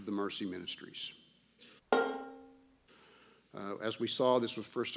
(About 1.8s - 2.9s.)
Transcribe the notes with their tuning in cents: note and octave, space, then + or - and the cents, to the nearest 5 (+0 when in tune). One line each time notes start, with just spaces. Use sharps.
C4 +35 A#4 -10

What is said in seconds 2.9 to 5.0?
Uh, as we saw, this was first